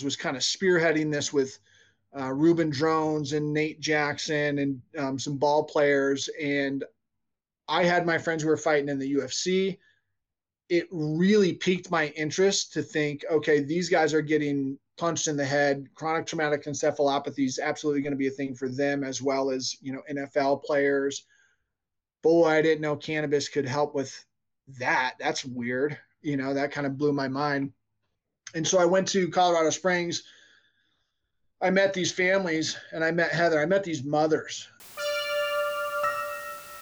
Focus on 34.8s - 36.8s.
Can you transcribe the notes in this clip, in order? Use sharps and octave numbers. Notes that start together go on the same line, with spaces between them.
D5 F6
E6 A#6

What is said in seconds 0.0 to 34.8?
was kind of spearheading this with uh, Reuben Droughns and Nate Jackson and um, some ball players. And I had my friends who were fighting in the UFC. It really piqued my interest to think, okay, these guys are getting punched in the head. Chronic traumatic encephalopathy is absolutely going to be a thing for them as well as you know NFL players. Boy, I didn't know cannabis could help with that. That's weird. You know, that kind of blew my mind. And so I went to Colorado Springs. I met these families and I met Heather. I met these mothers